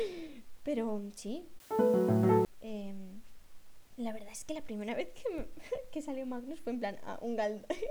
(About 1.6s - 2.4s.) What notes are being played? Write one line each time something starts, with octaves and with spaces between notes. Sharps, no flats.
A4
A3 B4
F#3
A2
F#3
A4